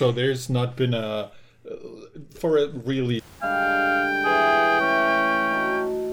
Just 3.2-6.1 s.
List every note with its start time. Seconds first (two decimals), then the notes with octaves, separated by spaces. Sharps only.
3.43 D3 G3 G#3 F5 G5
4.25 E3 G#4
4.81 A3 C#4 D6
5.52 D#4 F#4 A4